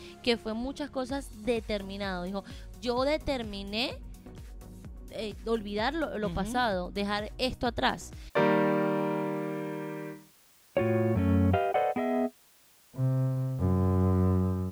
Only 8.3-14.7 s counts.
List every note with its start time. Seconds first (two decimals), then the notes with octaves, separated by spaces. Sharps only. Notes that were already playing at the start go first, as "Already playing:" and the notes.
8.35 D#3 G3 A#3 D5
10.77 A2 F4 F#4 C#5
11.15 F#2 A3 C#4
11.53 G4 B4 D#5 F5
11.74 A4 B4 C5 D5 D#5 F#5
11.96 B3 G#4 D#5 E5
12.95 C3
13.59 F#2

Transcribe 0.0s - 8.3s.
que fue muchas cosas determinado. Dijo, yo determiné eh, olvidar lo, pasado, dejar esto atrás.